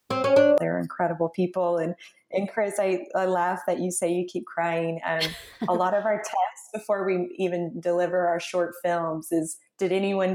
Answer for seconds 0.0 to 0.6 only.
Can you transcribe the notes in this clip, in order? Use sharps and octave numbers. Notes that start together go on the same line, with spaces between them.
C4
C#4
D4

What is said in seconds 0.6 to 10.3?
They're incredible people. And and Chris, I, I laugh that you say you keep crying. Um, a lot of our tests before we even deliver our short films is, did anyone